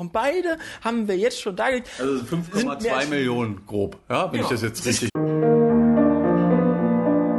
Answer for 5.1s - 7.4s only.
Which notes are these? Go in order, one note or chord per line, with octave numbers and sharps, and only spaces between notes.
D#3
A#3
D#2
D4
F3
B3
A#2
D4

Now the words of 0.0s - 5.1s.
Und beide haben wir jetzt schon dargelegt. Also Sind mehr 5,2 als- Millionen grob, ja, wenn ich das jetzt Das ist richtig...